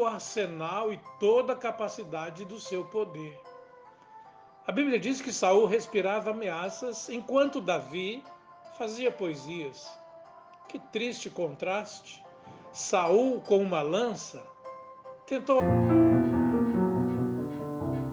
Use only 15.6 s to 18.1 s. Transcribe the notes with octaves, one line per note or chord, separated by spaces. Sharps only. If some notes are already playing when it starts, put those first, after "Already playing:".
Already playing: F2 F3
A#2
E4
B2
E2
A#3
F#3
B2
B2
D3
D3
C2